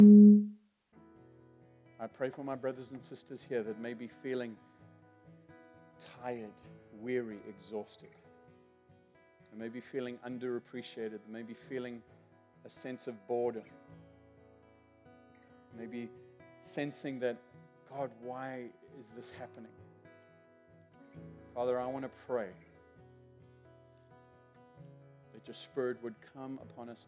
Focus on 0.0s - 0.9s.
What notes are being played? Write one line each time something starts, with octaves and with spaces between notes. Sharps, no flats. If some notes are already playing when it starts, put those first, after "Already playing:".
Already playing: G#3